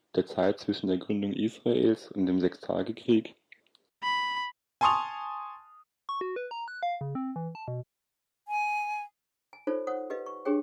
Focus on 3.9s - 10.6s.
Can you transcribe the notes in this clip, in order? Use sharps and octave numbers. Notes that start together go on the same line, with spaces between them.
B5
G#5 A5 C6 C#6 D#6 F7
C#6
F#4
B4
A#5
F#6
F5
C#3
C4
E3
A5
B2
G#5
G#5
D#4 F4 A4 C5 C#5
C5 C#5 F#5 D#6
G4 B4 D#5 F5
C#6
D4 G4 G#4 C#5 G5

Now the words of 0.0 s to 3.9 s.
der Zeit zwischen der Gründung Israels und dem Sechstagekrieg,